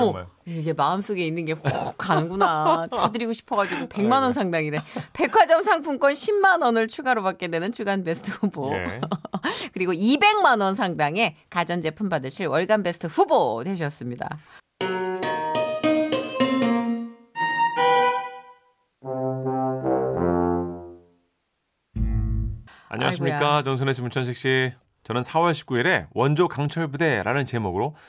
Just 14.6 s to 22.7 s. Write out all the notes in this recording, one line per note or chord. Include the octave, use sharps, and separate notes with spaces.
F#3
D#3
D#5
D#4
C5
C4
A#3
A#5
B4 G5
C3
C3
C2
F2
D#1 G#1 A2